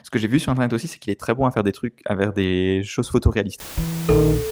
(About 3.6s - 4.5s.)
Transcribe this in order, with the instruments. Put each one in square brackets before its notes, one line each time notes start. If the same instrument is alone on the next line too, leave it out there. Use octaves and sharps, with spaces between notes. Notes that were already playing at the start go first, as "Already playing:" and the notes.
[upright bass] E3
[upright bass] A#1 [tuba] D#3 [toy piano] A4